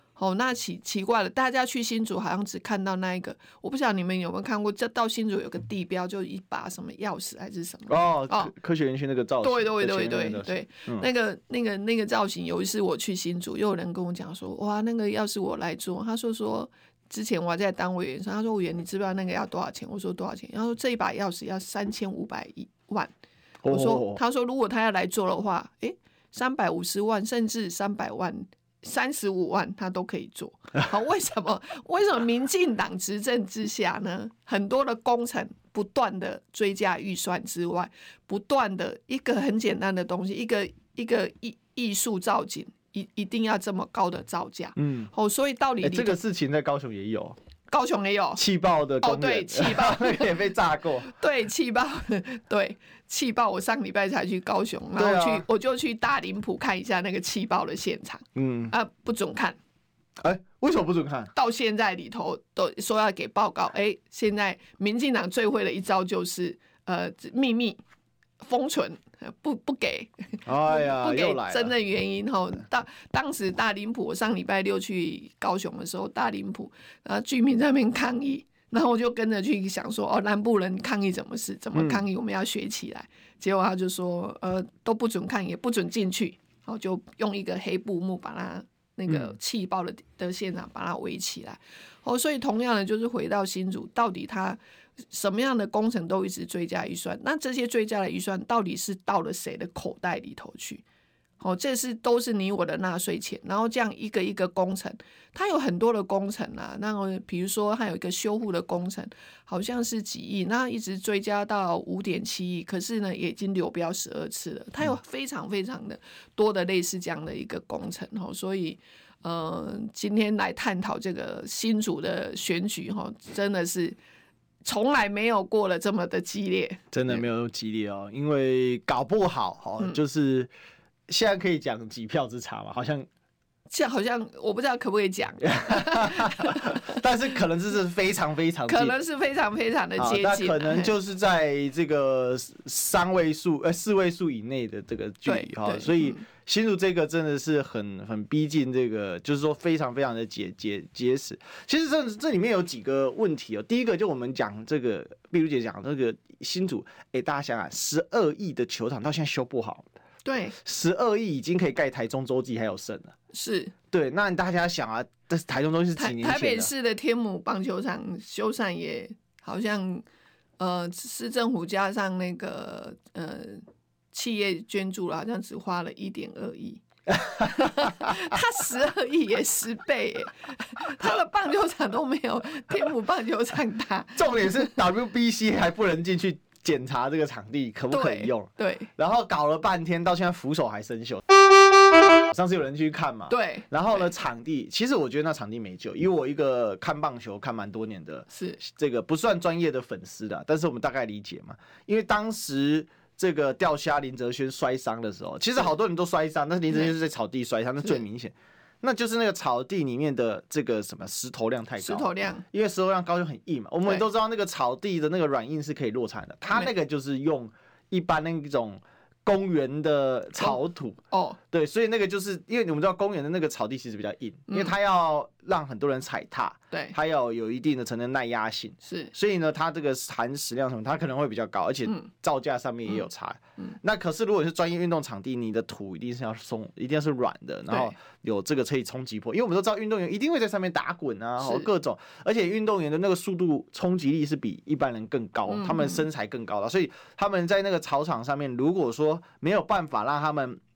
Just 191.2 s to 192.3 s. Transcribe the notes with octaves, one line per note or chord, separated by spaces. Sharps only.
G4
G4
G4
E4
G4
E4